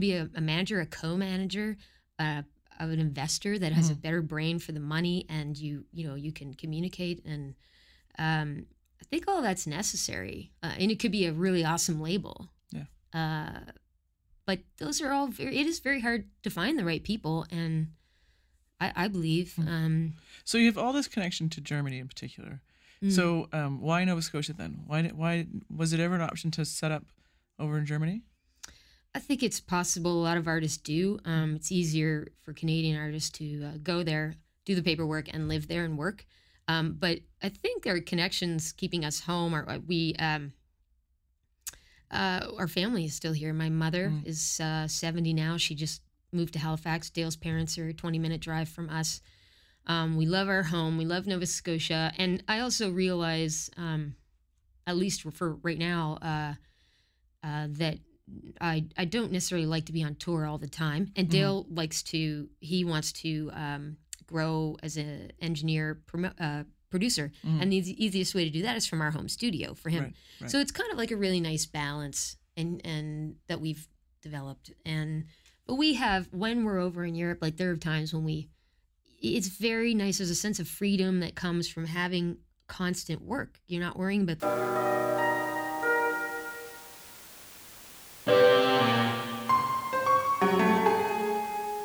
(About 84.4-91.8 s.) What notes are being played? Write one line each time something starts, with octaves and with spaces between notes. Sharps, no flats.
B2 D#3 G3
D#5
A#5
A#4
C3 G4 B4 D5
A#2
C6
C5
C#6
F#3
A3
G#4